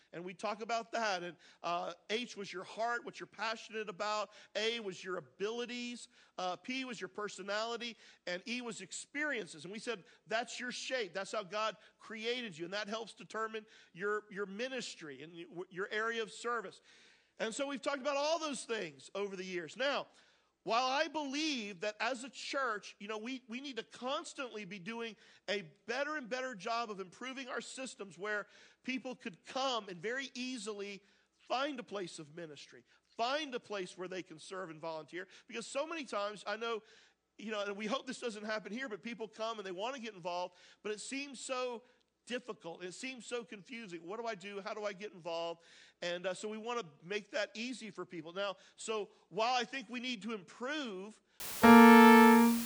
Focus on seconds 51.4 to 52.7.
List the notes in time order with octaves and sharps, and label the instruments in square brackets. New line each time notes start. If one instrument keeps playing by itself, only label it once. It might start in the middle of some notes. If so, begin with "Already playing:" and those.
[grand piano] A#3 [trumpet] A4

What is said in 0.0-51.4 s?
And we talk about that. And uh, H was your heart, what you're passionate about. A was your abilities. Uh, P was your personality. And E was experiences. And we said that's your shape. That's how God created you. And that helps determine your, your ministry and your area of service. And so we've talked about all those things over the years. Now, while I believe that as a church, you know, we, we need to constantly be doing a better and better job of improving our systems where people could come and very easily find a place of ministry, find a place where they can serve and volunteer. Because so many times, I know, you know, and we hope this doesn't happen here, but people come and they want to get involved, but it seems so difficult. It seems so confusing. What do I do? How do I get involved? And uh, so we want to make that easy for people. Now, so while I think we need to improve,